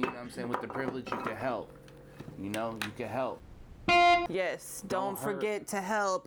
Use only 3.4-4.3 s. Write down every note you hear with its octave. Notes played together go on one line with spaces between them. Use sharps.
F4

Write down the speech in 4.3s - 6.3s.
Yes, Don't don't, forget to help.